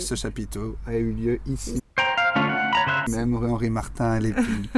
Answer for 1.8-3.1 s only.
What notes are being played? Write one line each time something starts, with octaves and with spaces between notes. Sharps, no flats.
C5 G5 A#5
F5
D3 A3 C#4 F4
F#5
C#5 A#5 B5
C#3 C5 E5 F#6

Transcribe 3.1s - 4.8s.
même, rue Henri Martin à l'Épine.